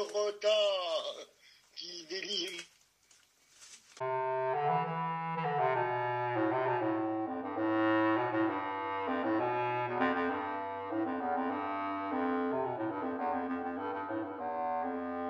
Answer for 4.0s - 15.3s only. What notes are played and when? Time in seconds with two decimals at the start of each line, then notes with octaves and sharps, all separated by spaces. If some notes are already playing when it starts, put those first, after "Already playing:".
Already playing: C3
4.54 D3
4.69 E3
4.85 E3
5.37 E3
5.45 D3
5.60 C3
5.75 B2
6.36 A2
6.52 C3
6.67 B2
6.81 A2
7.27 F2
7.43 G2
7.57 A2
8.17 B2
8.32 A2
8.48 G2
9.08 F2
9.24 A2
9.39 B2
9.88 E2
9.99 F2
10.15 F2
10.30 G2
10.91 A2
11.05 F2
11.20 E2
11.36 F2
11.51 G2
12.12 F2
12.52 C3
12.65 B2
12.77 A2
12.90 G2
13.03 F2
13.18 E2
13.33 F2
13.49 F2
13.63 F2
13.78 G2
13.94 G2
14.09 A2
14.23 G2
14.39 E2
14.84 F2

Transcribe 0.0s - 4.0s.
Rota qui délivre